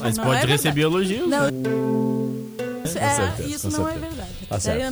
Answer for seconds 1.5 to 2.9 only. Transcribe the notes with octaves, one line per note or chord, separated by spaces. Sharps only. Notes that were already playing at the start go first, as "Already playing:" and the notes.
Already playing: C3
A3
B3